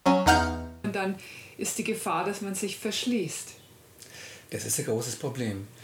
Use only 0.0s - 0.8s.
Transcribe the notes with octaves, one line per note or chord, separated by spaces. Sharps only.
F#3 C#4
E2 D#4 F#5 F6 G6